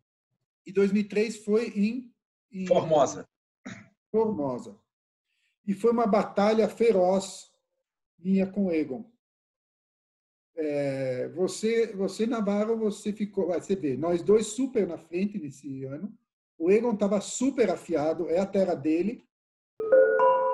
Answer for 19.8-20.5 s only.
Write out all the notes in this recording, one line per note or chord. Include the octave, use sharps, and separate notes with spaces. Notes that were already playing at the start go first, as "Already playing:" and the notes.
Already playing: A4
C5
B5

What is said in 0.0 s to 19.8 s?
E 2003 foi em, em Formosa. Formosa. E foi uma batalha feroz minha com Egon. É, você, você Navarro, você ficou, você vê, nós dois super na frente nesse ano. O Egon estava super afiado, é a terra dele.